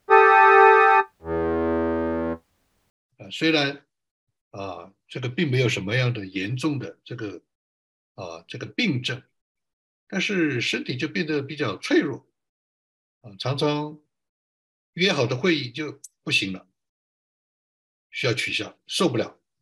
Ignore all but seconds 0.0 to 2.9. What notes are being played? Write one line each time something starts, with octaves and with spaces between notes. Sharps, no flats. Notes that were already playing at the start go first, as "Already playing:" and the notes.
G4 A4 D#6
E2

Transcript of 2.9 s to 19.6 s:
啊，虽然啊，这个并没有什么样的严重的这个啊这个病症，但是身体就变得比较脆弱。啊，常常约好的会议就不行了，需要取消，受不了，